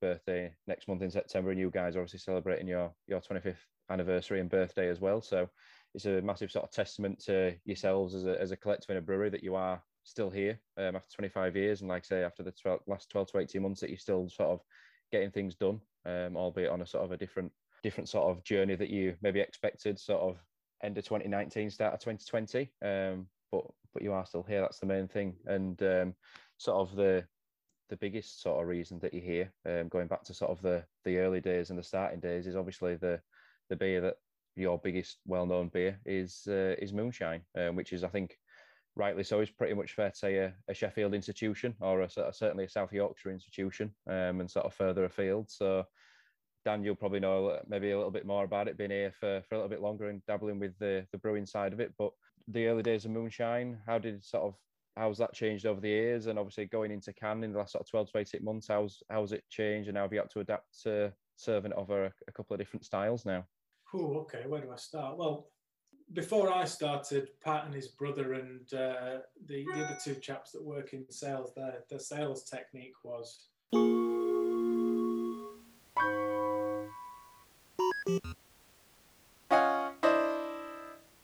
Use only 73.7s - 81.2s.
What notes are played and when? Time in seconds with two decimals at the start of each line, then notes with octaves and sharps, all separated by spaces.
73.73 A#3 F4 G#4 C#6
75.97 G#2 B5 C#6 G6
77.79 F#4 A#5 B5
77.91 G#6
78.07 F3 G4
78.24 E2
79.51 C#4 F4 D#5 F#5 G#5
80.03 D4 E4 C5 D5 D#5